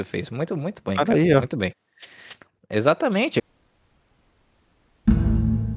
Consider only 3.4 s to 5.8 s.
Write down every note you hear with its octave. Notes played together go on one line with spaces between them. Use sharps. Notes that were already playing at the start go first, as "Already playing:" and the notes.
A1 D#2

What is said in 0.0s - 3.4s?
fez. Muito, muito bem, cara. Aí, muito bem. Exatamente,